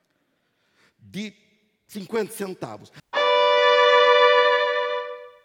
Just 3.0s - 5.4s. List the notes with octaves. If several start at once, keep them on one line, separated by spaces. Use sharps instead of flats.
B4 D5